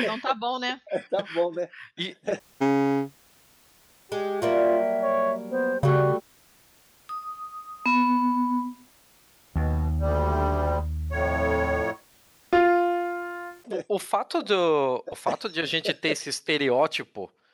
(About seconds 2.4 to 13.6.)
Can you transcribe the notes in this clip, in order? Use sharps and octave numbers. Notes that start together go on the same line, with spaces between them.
C#3
G#3 G4
F#3 G3 A#3 F4 E5
C#5
B3 C5
C#3 G3 A3 F#4 G4
D#6
B3
D#2 B2
D2 G3
F2 A2 C#5
F4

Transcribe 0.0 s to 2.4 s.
Então tá bom, né? tá bom, né? E